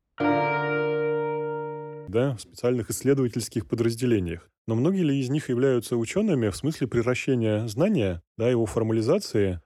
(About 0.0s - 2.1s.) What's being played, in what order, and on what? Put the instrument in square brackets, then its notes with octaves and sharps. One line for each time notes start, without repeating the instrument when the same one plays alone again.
[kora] D3 F4 [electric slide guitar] A#4 A#5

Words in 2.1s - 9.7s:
да, в специальных исследовательских подразделениях. Но многие ли из них являются учеными в смысле превращения знания, да, его формализации,